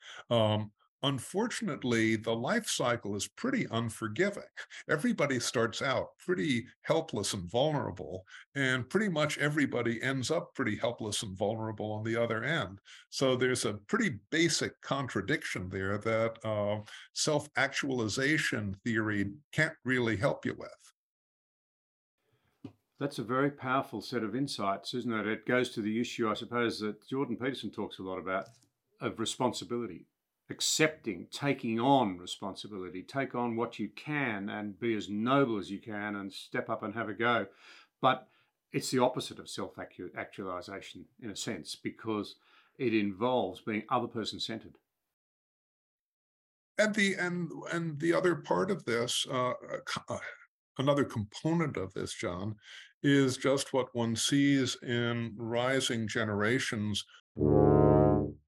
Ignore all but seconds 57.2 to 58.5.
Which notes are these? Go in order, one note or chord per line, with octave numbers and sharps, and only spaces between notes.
D2 G#2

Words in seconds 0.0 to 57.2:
Um, unfortunately, the life cycle is pretty unforgiving. Everybody starts out pretty helpless and vulnerable, and pretty much everybody ends up pretty helpless and vulnerable on the other end. So there's a pretty basic contradiction there that uh, self actualization theory can't really help you with. That's a very powerful set of insights, isn't it? It goes to the issue, I suppose, that Jordan Peterson talks a lot about of responsibility accepting, taking on responsibility, take on what you can and be as noble as you can and step up and have a go. But it's the opposite of self actualization in a sense because it involves being other person centered. And the and and the other part of this, uh, uh, another component of this, John, is just what one sees in rising generations